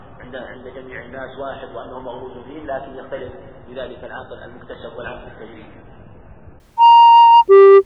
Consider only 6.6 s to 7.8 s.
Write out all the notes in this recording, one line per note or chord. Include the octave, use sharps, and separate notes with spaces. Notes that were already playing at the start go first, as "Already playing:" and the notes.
A#5
G4